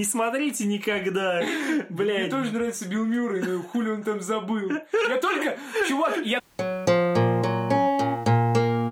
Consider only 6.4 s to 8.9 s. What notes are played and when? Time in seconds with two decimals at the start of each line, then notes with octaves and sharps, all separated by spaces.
6.59 F#3
6.87 F3
7.15 A#2
7.43 F#3
7.70 C#4
7.99 A#2
8.26 A#2
8.55 A#3